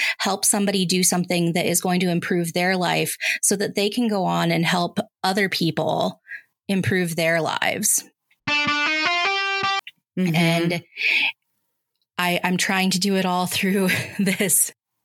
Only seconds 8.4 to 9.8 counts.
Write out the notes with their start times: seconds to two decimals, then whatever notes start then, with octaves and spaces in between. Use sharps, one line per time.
8.48 D4
8.68 D4
8.86 D#4
9.05 F4
9.25 G4
9.63 G4